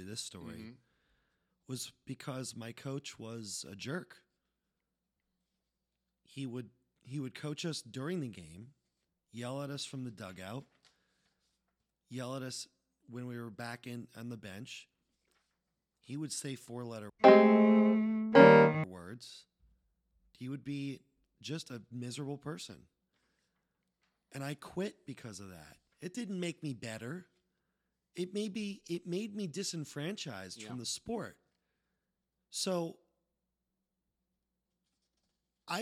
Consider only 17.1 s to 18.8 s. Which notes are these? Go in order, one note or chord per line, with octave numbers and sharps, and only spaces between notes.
G#3 A3 C4 G4 D#5 G5
D#3 G3 A#3 C#4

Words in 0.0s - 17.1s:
this story, Mm-hmm. was because my coach was a jerk. He would he would coach us during the game, yell at us from the dugout, yell at us when we were back in on the bench. He would say four letter